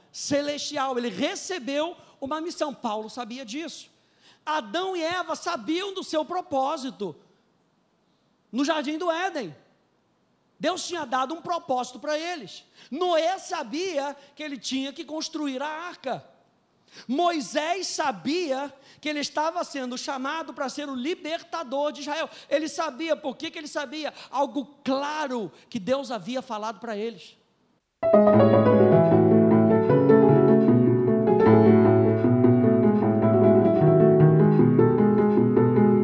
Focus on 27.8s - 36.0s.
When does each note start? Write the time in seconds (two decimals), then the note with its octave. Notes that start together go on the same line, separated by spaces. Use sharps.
28.03 E5
28.13 G#3 D#5
28.27 D#5
28.33 A2
28.39 C#5
28.53 A2 C#5
28.66 B4
28.72 G#3
28.79 F#4
28.91 E3 E4
29.11 A2 F#4
29.31 A3
29.51 A2
29.70 F#3 A4
29.89 C#3 B4
30.09 A3 A4
30.22 G#4
30.29 C#3 E4
30.35 F#4
30.48 A3
30.68 B2
30.87 B2
31.07 A3
31.27 F#3 G#4
31.40 A4
31.46 A2
31.52 G#4
31.66 A3 F#4
31.85 A2
32.05 A3
32.24 B2
32.44 B2
32.64 A3
32.83 G#3
33.02 A2
33.22 A2 E4
33.33 F#4
33.42 G#3 E4
33.55 F#4
33.61 F#3 E4
33.76 D#3 F#4
33.86 E4
34.00 A3 F#4
34.20 D#3
34.39 G#3
34.59 B2
34.79 B2 A4
34.98 G#3
35.18 G#3
35.37 B2
35.56 B2 A4
35.76 G#3